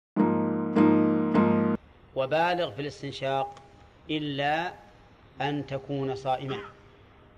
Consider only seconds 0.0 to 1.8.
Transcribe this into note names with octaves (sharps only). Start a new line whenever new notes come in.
G#2 F3 A#3 D#4
G#2 F3 A#3 D#4
G#2 F3 A#3 D#4